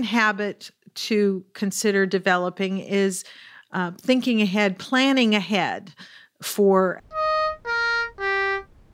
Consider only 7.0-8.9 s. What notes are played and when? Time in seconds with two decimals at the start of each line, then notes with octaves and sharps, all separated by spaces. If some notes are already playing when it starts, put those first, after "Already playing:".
7.13 D#5
7.66 A#4
8.20 G4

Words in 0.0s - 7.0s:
habit to consider developing is uh, thinking ahead, planning ahead for